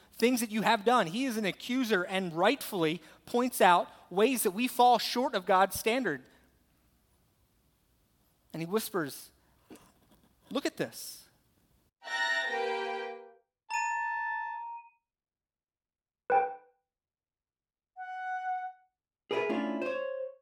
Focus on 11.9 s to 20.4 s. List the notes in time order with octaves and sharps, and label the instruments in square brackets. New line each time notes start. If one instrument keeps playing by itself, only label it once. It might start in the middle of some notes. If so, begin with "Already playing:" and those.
[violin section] E5 G5 A#5 F#6 A6 A#6
A#3 G4 B4 G5
[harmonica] A5 [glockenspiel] A#5 D#7
[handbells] B4 G5
[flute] F#5
[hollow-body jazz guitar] G#4 A#4 B4 C#5 E5
A3 C#4 D4 E4 F4
C5 C#5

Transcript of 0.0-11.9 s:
things that you have done. He is an accuser and rightfully points out ways that we fall short of God's standard. And he whispers, Look at this.